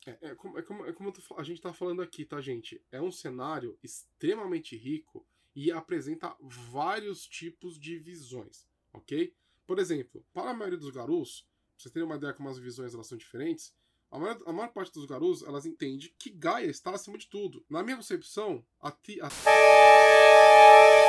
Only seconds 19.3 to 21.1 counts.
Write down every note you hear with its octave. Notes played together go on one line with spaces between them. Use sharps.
A4 D5 D#5 G#5 A5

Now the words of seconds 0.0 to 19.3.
É, é como, é como, é como a gente tá falando aqui, tá, gente? É um cenário extremamente rico e apresenta vários tipos de visões, ok? Por exemplo, para a maioria dos garus, pra vocês terem uma ideia como as visões elas são diferentes, a maior, a maior parte dos garus elas entende que Gaia está acima de tudo. Na minha concepção, a, tri, a